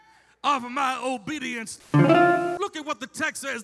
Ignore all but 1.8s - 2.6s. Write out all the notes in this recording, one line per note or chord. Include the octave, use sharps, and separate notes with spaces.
D3
F3
C#4
E4
F4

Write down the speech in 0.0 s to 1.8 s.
of my obedience.